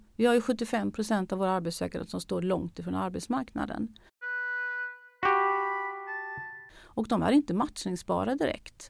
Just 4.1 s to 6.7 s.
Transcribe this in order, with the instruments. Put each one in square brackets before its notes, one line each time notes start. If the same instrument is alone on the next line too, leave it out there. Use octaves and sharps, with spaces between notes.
[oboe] B4
[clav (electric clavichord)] F#4 G4 [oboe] B5
[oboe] A5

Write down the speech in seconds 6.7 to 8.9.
Och de är inte matchningsbara direkt